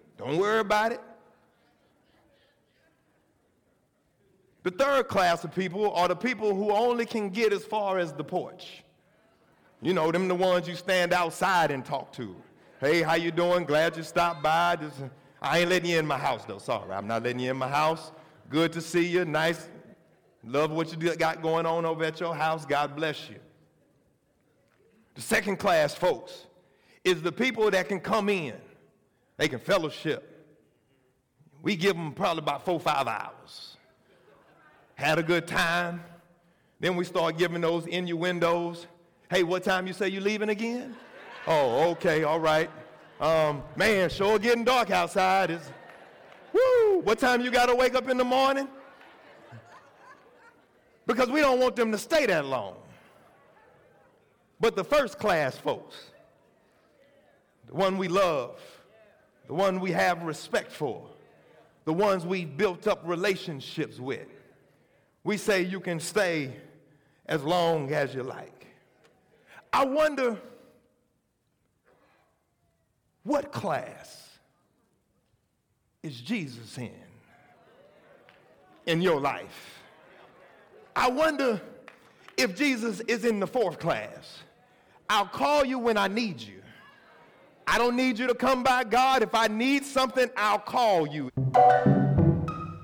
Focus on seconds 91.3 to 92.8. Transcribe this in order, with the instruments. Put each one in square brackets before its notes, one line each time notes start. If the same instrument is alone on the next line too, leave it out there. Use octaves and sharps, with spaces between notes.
[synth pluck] C3
B4 D5 F5 F#5 B5
D5 E5 F#6 A6 A#6
C#3 F#3 G3
E2 G2 D3 E3
D#6